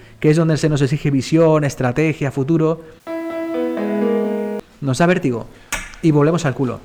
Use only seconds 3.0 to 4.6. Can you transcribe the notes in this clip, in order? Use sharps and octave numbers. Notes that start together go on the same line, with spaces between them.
E4
E4
B3
G#3
A#3
A#3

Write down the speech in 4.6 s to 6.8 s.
nos da vértigo y volvemos al culo.